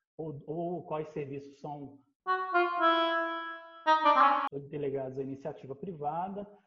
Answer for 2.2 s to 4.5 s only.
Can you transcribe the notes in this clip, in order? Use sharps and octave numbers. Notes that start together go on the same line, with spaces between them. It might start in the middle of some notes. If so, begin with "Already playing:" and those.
F#4
F4
E4
D#4
D4
C4
C#4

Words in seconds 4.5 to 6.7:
delegados à iniciativa privada,